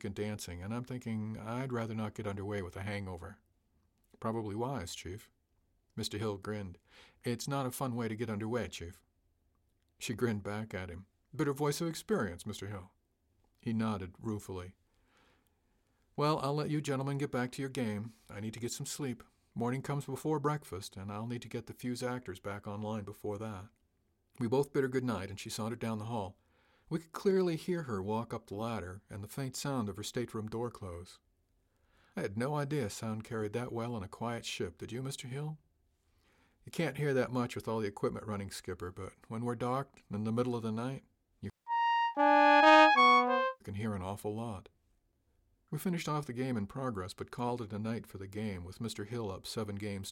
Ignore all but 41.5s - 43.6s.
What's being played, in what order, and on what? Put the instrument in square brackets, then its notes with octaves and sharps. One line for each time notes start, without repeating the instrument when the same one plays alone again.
[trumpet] A#5
[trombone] D4 [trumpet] G#5
[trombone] D#4
[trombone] B3 [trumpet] C#6
[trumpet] C5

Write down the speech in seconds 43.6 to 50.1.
can hear an awful lot. We finished off the game in progress, but called it a night for the game, with Mr. Hill up seven games